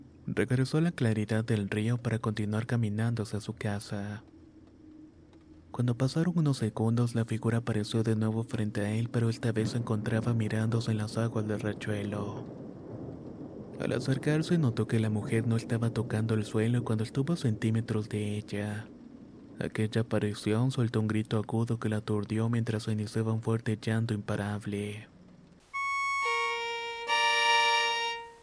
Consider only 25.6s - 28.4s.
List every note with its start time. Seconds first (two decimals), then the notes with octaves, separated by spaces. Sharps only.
25.74 C#6
26.23 A#4
27.08 A#4 D5 A#5